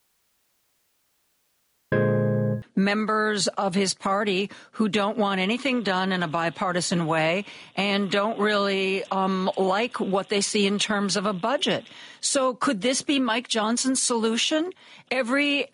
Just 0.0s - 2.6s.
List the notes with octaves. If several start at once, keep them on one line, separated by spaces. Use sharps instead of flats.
A#2 D3 G#3 C5 G#6